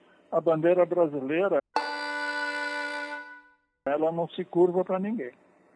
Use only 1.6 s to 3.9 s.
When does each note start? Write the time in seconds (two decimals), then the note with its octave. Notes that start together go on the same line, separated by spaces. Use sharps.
1.76 D4 B4 A5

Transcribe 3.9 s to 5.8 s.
ela não se curva para ninguém.